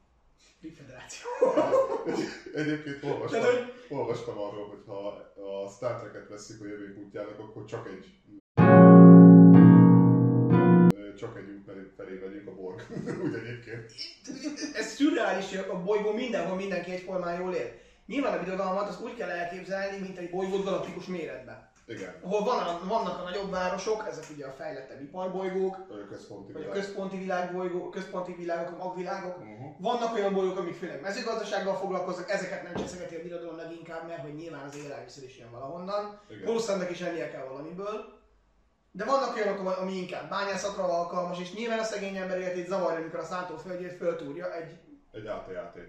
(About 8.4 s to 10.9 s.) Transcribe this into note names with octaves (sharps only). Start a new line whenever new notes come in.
A#2 F3 G#3 C#4 F#4
B2 A#3 D#4
F3 B3 F4 B4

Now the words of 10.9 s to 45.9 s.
csak egy út felé- megyünk a Borg. Úgy egyébként. ez szürreális, hogy a bolygó mindenhol mindenki egyformán jól él. Nyilván a birodalmat az úgy kell elképzelni, mint egy bolygót galaktikus méretben. Igen. Ahol van vannak a nagyobb városok, ezek ugye a fejlettebb iparbolygók, Vagy a központi vagy a központi világbolygók, központi világok, a magvilágok. Uh-huh. Vannak olyan bolygók, amik főleg mezőgazdasággal foglalkoznak, ezeket nem cseszegeti a birodalom leginkább, mert hogy nyilván az élelmiszer is jön valahonnan. Valószínűleg is ennie kell valamiből. De vannak olyanok, ami inkább bányászatra alkalmas, és nyilván a szegény ember életét zavarja, amikor a szántóföldjét föltúrja egy Egy AT-játék.